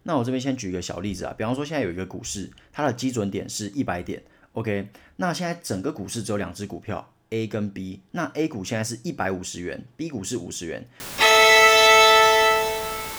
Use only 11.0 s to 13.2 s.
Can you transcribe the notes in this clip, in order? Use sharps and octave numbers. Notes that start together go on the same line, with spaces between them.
A4 E5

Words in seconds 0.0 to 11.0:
那我这边先举一个小例子啊，比方说现在有一个股市，它的基准点是一百点，OK，那现在整个股市只有两只股票。A 跟 B，那 A 股现在是一百五十元，B 股是五十元。